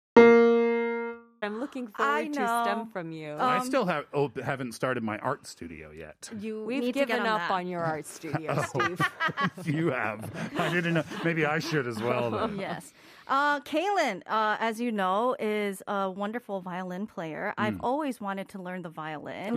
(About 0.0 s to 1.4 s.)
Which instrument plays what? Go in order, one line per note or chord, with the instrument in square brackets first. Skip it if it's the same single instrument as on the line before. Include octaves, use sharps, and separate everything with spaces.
[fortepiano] A#3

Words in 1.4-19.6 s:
I'm looking I forward to stem from you. I um, still have oh, haven't started my art studio yet. You We've need to get given on up that. on your art studio, oh, Steve. you have. I didn't know. Maybe I should as well. Then. Yes. Uh, Kaylin, uh, as you know, is a wonderful violin player. Mm. I've always wanted to learn the violin.